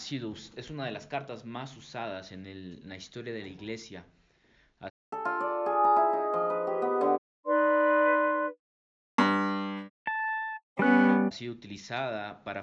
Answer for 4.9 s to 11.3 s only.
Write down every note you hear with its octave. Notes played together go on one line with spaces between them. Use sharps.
A4
F4
D5
G#4
A#5
E4
D#4
F3
B4
G4
B3
D3
D#4 B4 D5 C6
G2
A5
G3 B3 C#4 F#6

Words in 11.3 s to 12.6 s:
sido utilizada para